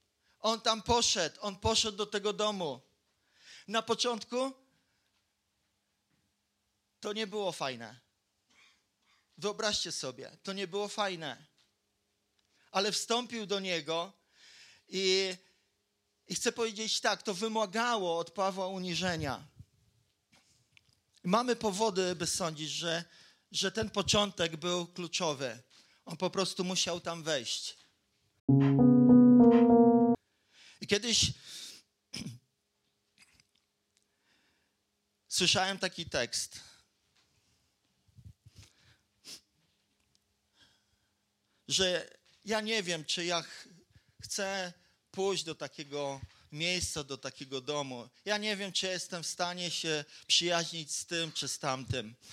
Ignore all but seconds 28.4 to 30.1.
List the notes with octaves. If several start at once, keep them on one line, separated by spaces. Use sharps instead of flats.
C#3
B3
B3
A#3
A#3